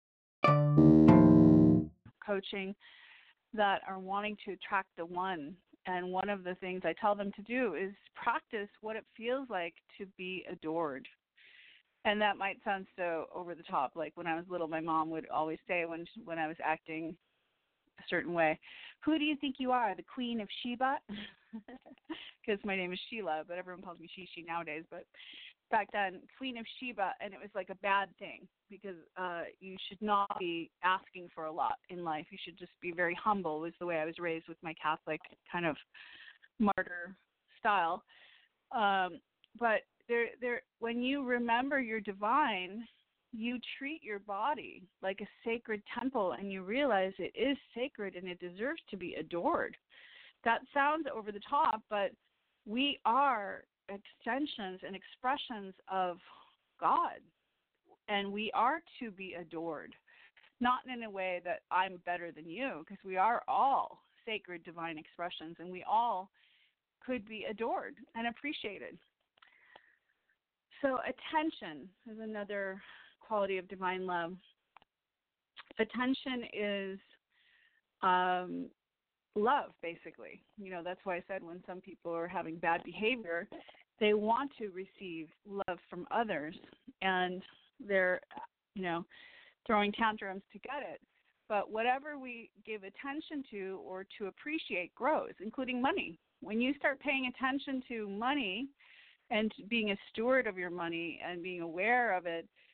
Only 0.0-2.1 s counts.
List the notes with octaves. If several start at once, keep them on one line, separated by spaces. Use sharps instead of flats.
D3 D5
D#2
A2 F3